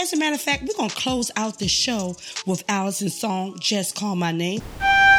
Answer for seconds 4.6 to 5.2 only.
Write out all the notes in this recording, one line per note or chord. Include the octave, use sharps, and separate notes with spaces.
G5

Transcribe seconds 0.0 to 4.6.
As a matter of fact, we're going to close out the show with Alyson's song, Just Call My Name.